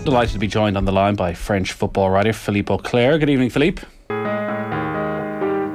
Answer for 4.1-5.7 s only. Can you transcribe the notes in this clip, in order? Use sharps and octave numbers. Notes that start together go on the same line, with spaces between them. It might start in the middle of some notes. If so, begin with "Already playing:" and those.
Already playing: A2 G#4
G#3
A2
D#2
G#3
D#2
G#2 G3 G4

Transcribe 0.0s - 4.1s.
Delighted to be joined on the line by French football writer Philippe Auclair. Good evening, Philippe.